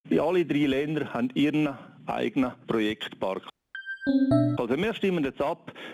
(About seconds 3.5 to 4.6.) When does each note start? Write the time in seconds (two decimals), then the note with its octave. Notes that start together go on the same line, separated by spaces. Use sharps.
3.75 G6
4.07 C4 C#4
4.31 B2 D4 E5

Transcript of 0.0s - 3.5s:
Alle drei Länder haben ihren eigenen Projektpark.